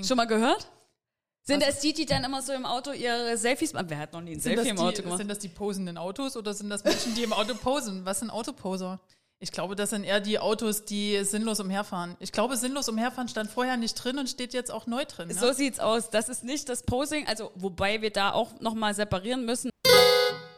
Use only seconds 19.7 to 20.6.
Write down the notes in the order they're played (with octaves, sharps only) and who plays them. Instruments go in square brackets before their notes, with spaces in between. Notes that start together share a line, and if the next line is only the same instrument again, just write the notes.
[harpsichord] C5
B4
G#4
F#5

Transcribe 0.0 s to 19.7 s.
Schon mal gehört? Sind das die, die dann immer so im Auto ihre Selfies machen? Wer hat noch nie ein Selfie im Auto die, gemacht? Sind das die posenden Autos oder sind das Menschen, die im Auto posen? Was sind Autoposer? Ich glaube, das sind eher die Autos, die sinnlos umherfahren. Ich glaube, sinnlos umherfahren stand vorher nicht drin und steht jetzt auch neu drin. Ne? So sieht's aus. Das ist nicht das Posing, also wobei wir da auch nochmal separieren müssen.